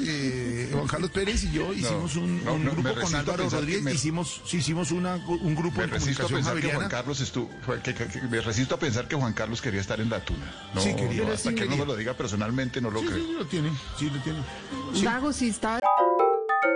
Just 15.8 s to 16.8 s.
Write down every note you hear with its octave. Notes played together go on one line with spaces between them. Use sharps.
D5 G5 G#5 B5 D#6
F4 F#4 C5 D5 F5 B5
G4 A4 A#4 G5 E6
A4
G5 D#6 A6
E4 C5 C#5 F6 C#7